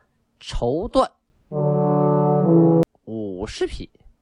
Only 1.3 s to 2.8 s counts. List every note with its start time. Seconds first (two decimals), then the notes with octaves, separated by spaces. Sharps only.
1.52 D3 F#3
2.43 C#3 E3